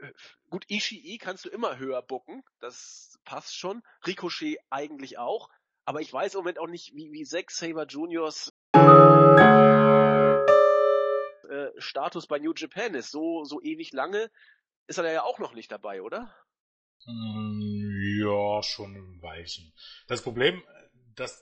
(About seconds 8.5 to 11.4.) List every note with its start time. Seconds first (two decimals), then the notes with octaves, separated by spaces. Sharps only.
8.74 D3 E3 G#4 C#5 G#5 E6
8.87 D#6
9.37 D2 F#5 G#6
10.48 D5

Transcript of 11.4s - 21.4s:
äh, Status bei New Japan ist. So, so ewig lange ist er ja auch noch nicht dabei, oder? Mm, ja, schon ein Weilchen. Das Problem, das